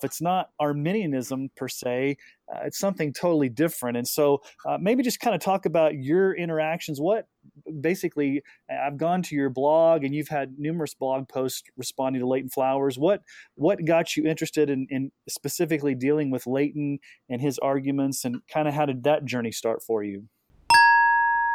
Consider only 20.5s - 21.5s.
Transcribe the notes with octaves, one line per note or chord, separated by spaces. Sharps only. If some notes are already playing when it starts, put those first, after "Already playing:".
A#5 G#6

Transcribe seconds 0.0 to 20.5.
It's not Arminianism per se. Uh, it's something totally different. And so, uh, maybe just kind of talk about your interactions. What basically, I've gone to your blog, and you've had numerous blog posts responding to Leighton Flowers. What what got you interested in, in specifically dealing with Leighton and his arguments, and kind of how did that journey start for you?